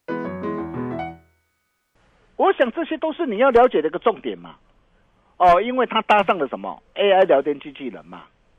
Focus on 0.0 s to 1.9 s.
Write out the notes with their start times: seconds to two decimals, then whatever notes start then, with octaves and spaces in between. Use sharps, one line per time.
0.08 E3 G#3 B3 B4
0.25 F#2 C#5
0.41 E3 G#3 B3
0.58 E2
0.74 B2 G#3 B3
0.91 E2 E5
0.99 F#5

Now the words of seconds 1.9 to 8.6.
我想这些都是你要了解的一个重点嘛。哦，因为它搭上了什么 AI 聊天机器人嘛，